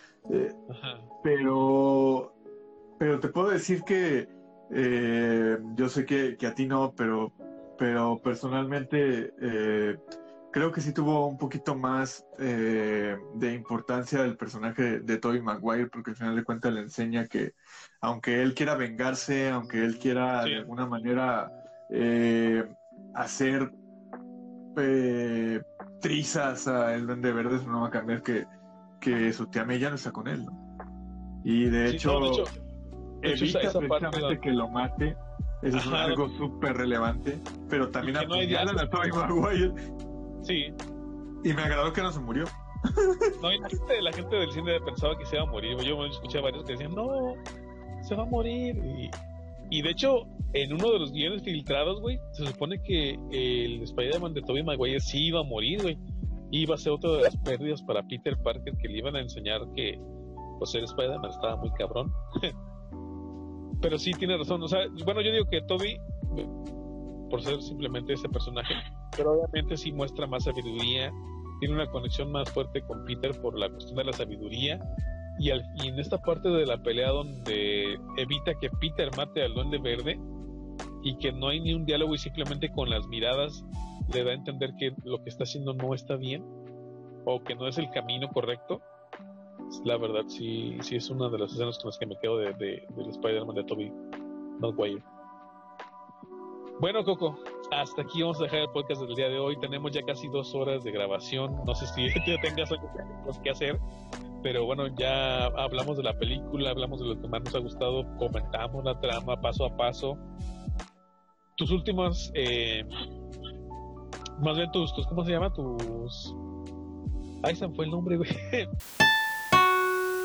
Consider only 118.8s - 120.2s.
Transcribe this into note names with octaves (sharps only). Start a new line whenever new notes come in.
A5
F#4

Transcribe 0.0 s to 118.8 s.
Eh, pero, pero te puedo decir que eh, yo sé que, a ti no, pero, pero personalmente eh, creo que sí tuvo un poquito más de importancia el personaje de Tobey Maguire, porque al final de cuentas le enseña que aunque él quiera vengarse, aunque él quiera de alguna manera hacer eh, trizas a el Duende Verde, eso no va a cambiar que, que su tía May ya no está con él, ¿no? Y de hecho, evita precisamente que lo mate. Eso es algo súper relevante. Pero también apuñalan a Tobey Maguire. Sí. Y me agradó que no se murió. No, y la gente, la gente del cine pensaba que se iba a morir. Yo escuché a varios que decían, no, se va a morir. Y y de hecho, en uno de los guiones filtrados, güey, se supone que el Spider-Man de Tobey Maguire sí iba a morir, güey. Iba a ser otra de las pérdidas para Peter Parker que le iban a enseñar que, pues, el Spider-Man estaba muy cabrón. Pero sí tiene razón. O sea, bueno, yo digo que Toby, por ser simplemente ese personaje, pero obviamente sí muestra más sabiduría, tiene una conexión más fuerte con Peter por la cuestión de la sabiduría y, en esta parte de la pelea donde evita que Peter mate al duende verde y que no hay ni un diálogo y simplemente con las miradas le da a entender que lo que está haciendo no está bien o que no es el camino correcto. La verdad, sí, sí es una de las escenas con las que me quedo de, del Spider-Man de Toby Maguire. Bueno, Coco, hasta aquí vamos a dejar el podcast del día de hoy. Tenemos ya casi dos horas de grabación. No sé si tengas algo que hacer pero bueno, ya hablamos de la película, hablamos de lo que más nos ha gustado, comentamos la trama paso a paso. Tus últimas, eh, más bien tus, ¿cómo se llama? Tus... Ahí se fue el nombre, güey.